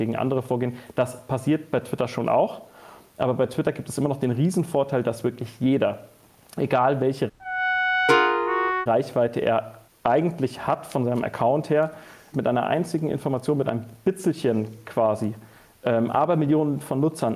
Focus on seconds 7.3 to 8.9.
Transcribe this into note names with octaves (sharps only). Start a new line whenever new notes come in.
F#5
F4 G#4 A#4
F#4